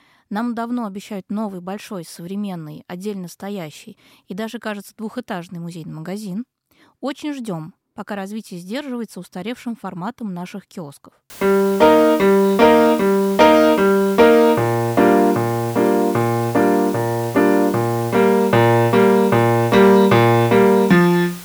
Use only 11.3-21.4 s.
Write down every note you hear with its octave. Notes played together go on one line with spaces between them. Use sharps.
G3
A#3 D#4 A#4
G3
A#3 D#4 A#4
G3
A#3 D#4 A#4
G3
A#3 D#4 A#4
A#2
G3 A#3 D4 F4
A#2
G3 A#3 D4 F4
A#2
G3 A#3 D4 F4
A#2
G3 A#3 D4 F4
A#2
G3 A#3
A#2
G3 A#3
A#2
G3 A#3
A#2
G3 A#3
F3